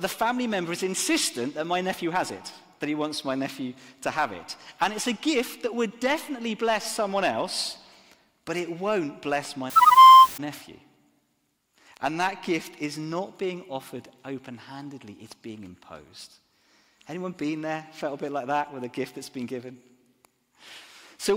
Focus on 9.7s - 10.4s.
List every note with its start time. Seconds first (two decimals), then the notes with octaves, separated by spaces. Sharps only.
9.76 E6
9.81 B5
9.86 D#6
9.91 B5
9.96 C6